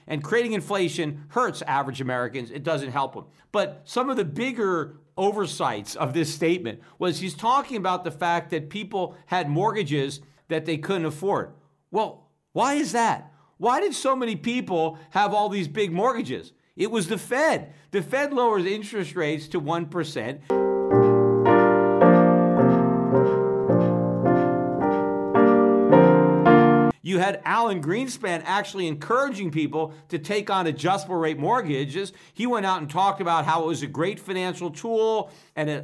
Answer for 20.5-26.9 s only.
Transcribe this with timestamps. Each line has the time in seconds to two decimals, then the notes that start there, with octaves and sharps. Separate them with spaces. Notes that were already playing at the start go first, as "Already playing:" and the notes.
Already playing: G3 C4 G4 A#4
20.91 A#2 G3 D4 G4
21.45 G3 D4 F4 A#4
22.01 F3 A#3 D4
22.57 C3 F3 A#3
23.12 C3 G3 C4 A#4
23.68 A#2 F3 D4
24.23 C3 F3 D4 F4
24.78 G3 D4 G4 A#4
25.34 G3 A#3 D4
25.89 D3 F3 C4 A#4
26.46 D3 A#3 F4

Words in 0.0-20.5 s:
And creating inflation hurts average Americans, it doesn't help them. But some of the bigger oversights of this statement was he's talking about the fact that people had mortgages that they couldn't afford. Well, why is that? Why did so many people have all these big mortgages? It was the Fed. The Fed lowers interest rates to 1%.